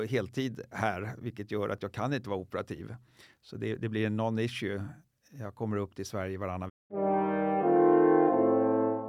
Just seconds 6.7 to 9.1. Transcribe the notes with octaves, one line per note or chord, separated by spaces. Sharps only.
G2 D#3 G3
D#3 A3 C4 F4
A2 A3 C4